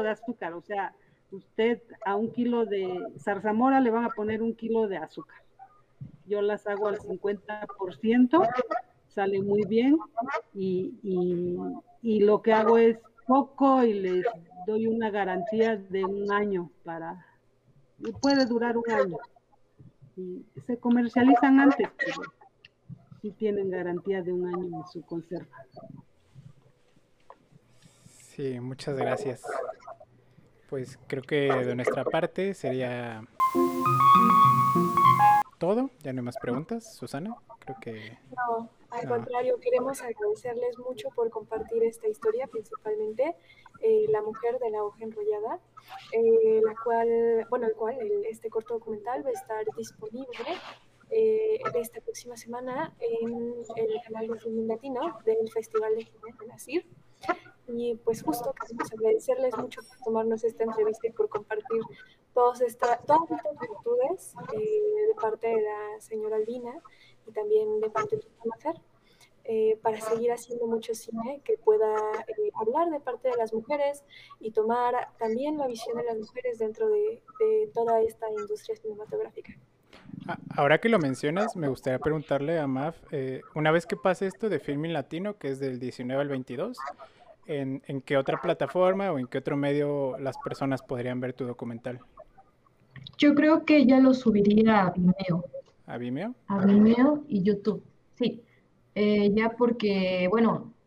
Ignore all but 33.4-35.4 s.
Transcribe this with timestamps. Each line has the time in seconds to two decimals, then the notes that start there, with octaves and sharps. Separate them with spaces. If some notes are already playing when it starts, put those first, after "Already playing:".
Already playing: C6
33.55 C4 F4
33.86 C3 D#6
34.00 C#6
34.15 F#3 A#3 D#6
34.30 C#6
34.45 C3
34.75 F3 A#3 F4
34.97 C#6
35.05 C3 C6
35.19 G#5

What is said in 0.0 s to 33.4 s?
de azúcar, o sea, usted a un kilo de zarzamora le van a poner un kilo de azúcar. Yo las hago al 50%, sale muy bien y, y lo que hago es poco y les doy una garantía de un año para, puede durar un año. Y se comercializan antes, pero sí tienen garantía de un año en su conserva. Sí, muchas gracias. Pues creo que de nuestra parte sería